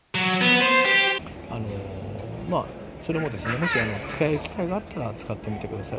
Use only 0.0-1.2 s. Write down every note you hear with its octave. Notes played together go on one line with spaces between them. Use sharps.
F#3
B3
C5
G4